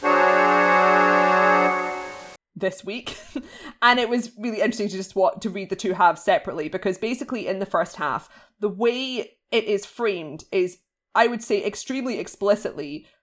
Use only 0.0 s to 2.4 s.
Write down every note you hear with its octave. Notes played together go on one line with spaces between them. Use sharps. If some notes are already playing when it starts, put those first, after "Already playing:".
F#3 D4 F#4 G#4 C5 C#5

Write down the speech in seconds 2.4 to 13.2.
this week and it was really interesting to just want to read the two halves separately because basically in the first half the way it is framed is i would say extremely explicitly